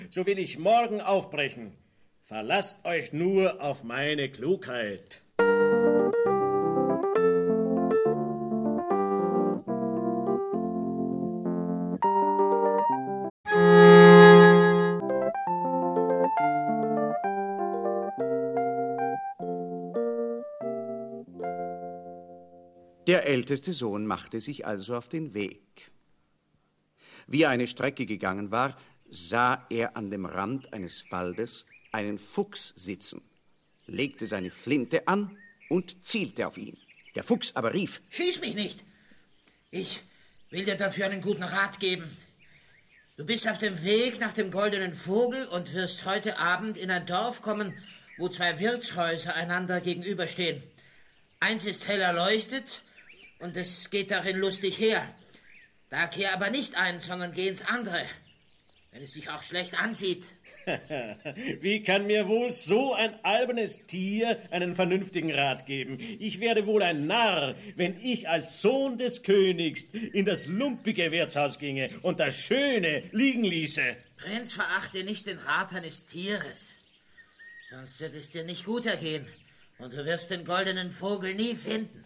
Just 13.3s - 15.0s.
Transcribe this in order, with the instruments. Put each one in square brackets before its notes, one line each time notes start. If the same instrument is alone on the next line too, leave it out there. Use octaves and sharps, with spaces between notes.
[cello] F3 G#4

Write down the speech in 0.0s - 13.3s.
so will ich morgen aufbrechen. Verlasst euch nur auf meine Klugheit.